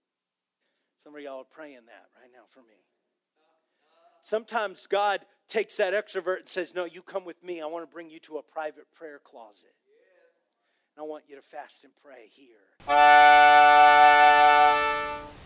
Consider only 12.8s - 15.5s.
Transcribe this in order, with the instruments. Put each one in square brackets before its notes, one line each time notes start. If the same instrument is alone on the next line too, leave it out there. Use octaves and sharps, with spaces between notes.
[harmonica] D4 A4 [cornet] F#5